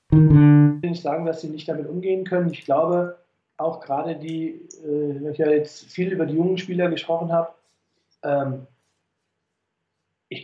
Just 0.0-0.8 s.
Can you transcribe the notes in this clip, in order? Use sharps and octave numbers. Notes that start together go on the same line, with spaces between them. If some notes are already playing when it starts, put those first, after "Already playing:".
D#3
D3